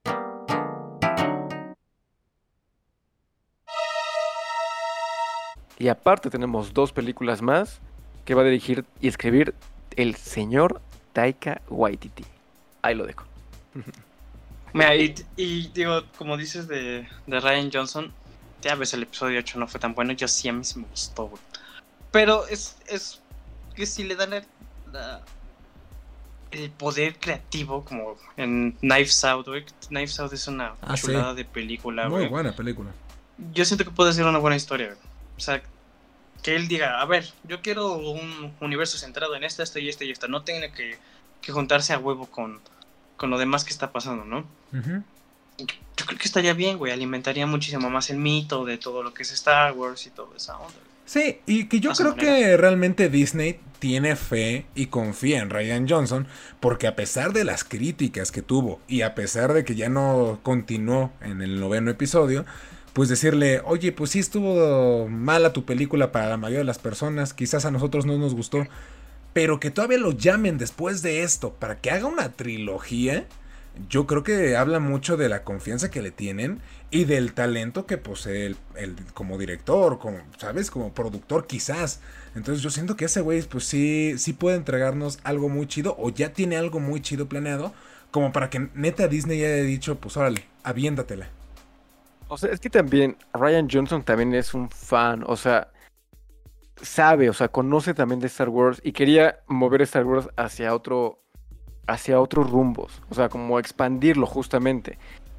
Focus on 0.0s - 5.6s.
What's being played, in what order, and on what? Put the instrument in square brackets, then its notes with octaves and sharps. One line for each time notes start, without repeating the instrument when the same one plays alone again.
[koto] G3 A#3 B3
D3 F3 G#3 A#3 B3
F3 C4 E4 F4 G4
D3 F#3 D#4 F#4
D#4
[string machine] D#5 E5 A#5
E5 A#5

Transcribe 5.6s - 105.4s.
Y aparte tenemos dos películas más que va a dirigir y escribir el señor Taika Waititi. Ahí lo dejo. Mira, y, digo, como dices de, de, Ryan Johnson, ya ves el episodio 8 no fue tan bueno, yo sí a mí sí me gustó, Pero es, es que si le dan el, poder creativo, como en Knives Out, güey. Knives Out es una ah, chulada de película, Muy buena película. Yo siento que puede ser una buena historia, O sea, que él diga, a ver, yo quiero un universo centrado en esta, esto y esta y esta. No tiene que, que juntarse a huevo con, con lo demás que está pasando, ¿no? Yo creo que estaría bien, güey. Alimentaría muchísimo más el mito de todo lo que es Star Wars y toda esa onda. Sí, y que yo creo que realmente Disney tiene fe y confía en Ryan Johnson, porque a pesar de las críticas que tuvo y a pesar de que ya no continuó en el noveno episodio, pues decirle, oye, pues sí estuvo mala tu película para la mayoría de las personas, quizás a nosotros no nos gustó, pero que todavía lo llamen después de esto para que haga una trilogía, yo creo que habla mucho de la confianza que le tienen y del talento que posee el, como director, como, ¿sabes? Como productor quizás. Entonces yo siento que ese güey pues sí, sí puede entregarnos algo muy chido o ya tiene algo muy chido planeado como para que neta Disney haya dicho pues órale, aviéndatela. O sea, es que también Ryan Johnson también es un fan, o sea, sabe, o sea, conoce también de Star Wars y quería mover Star Wars hacia otro, hacia otros rumbos, o sea, como expandirlo justamente.